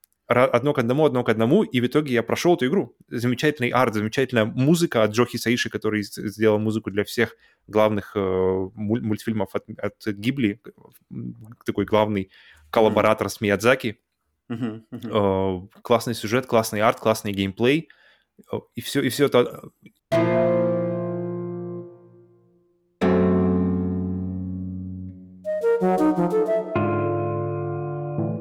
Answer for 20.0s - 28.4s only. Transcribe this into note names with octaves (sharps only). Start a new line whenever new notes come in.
A#2 F3 E4
F#2 A3 C4
D#5
A#4
F#3
D#4
F3
A4
E5
G#2 D3 F4
A2 E3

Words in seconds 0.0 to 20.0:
одно к одному, одно к одному, и в итоге я прошел эту игру. Замечательный арт, замечательная музыка от Джохи Саиши, который сделал музыку для всех главных э, мультфильмов от, от Гибли, такой главный коллаборатор mm-hmm. с Миядзаки. Mm-hmm. Mm-hmm. Э, классный сюжет, классный арт, классный геймплей, э, и все, и все это